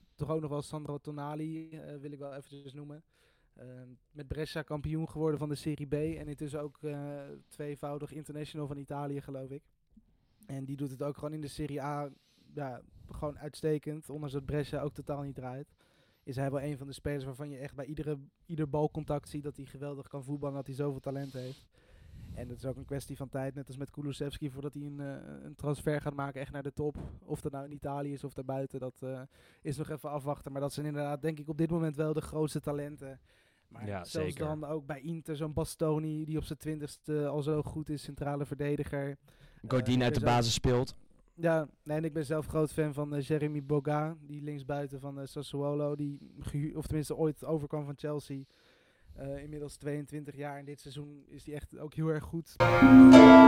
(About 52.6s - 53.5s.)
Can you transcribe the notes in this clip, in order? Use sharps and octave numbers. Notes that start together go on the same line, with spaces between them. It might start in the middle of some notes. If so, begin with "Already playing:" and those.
Already playing: A#2 F3 A#3 D#4
C4
A#3 C#4 E4 A4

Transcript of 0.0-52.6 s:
toch ook nog wel Sandro Tonali, wil ik wel eventjes noemen. Ehm, met Brescia kampioen geworden van de Serie B. En intussen ook eh, tweevoudig international van Italië, geloof ik. En die doet het ook gewoon in de Serie A ja, gewoon uitstekend. Ondanks dat Brescia ook totaal niet draait. Is hij wel een van de spelers waarvan je echt bij iedere, ieder balcontact ziet dat hij geweldig kan voetballen. Dat hij zoveel talent heeft. En dat is ook een kwestie van tijd, net als met Kulusevski, voordat hij een, eh, een transfer gaat maken echt naar de top. Of dat nou in Italië is of daarbuiten, dat eh, is nog even afwachten. Maar dat zijn inderdaad, denk ik, op dit moment wel de grootste talenten. Maar Ja, zelfs zeker. dan ook bij Inter, zo'n Bastoni, die op zijn twintigste al zo goed is, centrale verdediger. Godin Eh, uit de basis speelt. Ja, nee, en ik ben zelf groot fan van Jeremy Boga, die linksbuiten van Sassuolo, die of tenminste ooit overkwam van Chelsea. Eh, inmiddels 22 jaar en dit seizoen is hij echt ook heel erg goed.